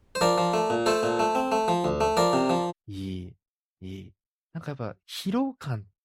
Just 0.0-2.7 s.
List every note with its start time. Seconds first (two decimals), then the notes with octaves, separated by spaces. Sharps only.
0.15 C5
0.21 F3 A#4 D5
0.38 F3
0.54 A3
0.70 A#2
0.86 A3 A4 C5
1.03 A#2
1.19 A3
1.35 C4
1.52 A3
1.68 F3
1.84 D2
2.01 A3
2.17 F3 A#4 D5
2.33 C3
2.49 F3